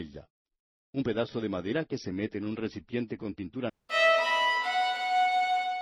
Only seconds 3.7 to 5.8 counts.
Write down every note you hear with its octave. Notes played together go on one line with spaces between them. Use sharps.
D#5 E5
B5
F#5
F#5